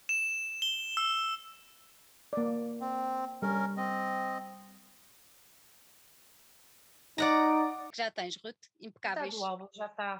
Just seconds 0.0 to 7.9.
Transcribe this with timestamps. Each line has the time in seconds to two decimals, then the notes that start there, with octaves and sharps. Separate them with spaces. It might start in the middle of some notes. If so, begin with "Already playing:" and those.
0.09 E7
0.62 G7
0.97 E6
2.33 A#3 D5
2.81 C4
3.42 G3 C#4 A#4
3.77 C4 D#5
7.18 D#4 D5 F#5 A#5